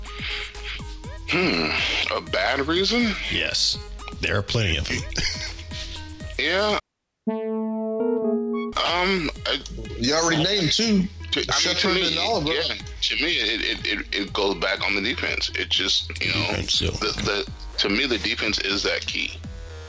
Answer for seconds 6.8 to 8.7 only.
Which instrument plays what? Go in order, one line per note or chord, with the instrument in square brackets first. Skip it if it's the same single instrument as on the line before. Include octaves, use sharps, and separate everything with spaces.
[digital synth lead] A3
[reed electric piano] B3 A#4
A#3 G#4
[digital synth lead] C#6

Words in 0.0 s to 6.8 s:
Hmm, a bad reason? Yes, there are plenty of them. Yeah.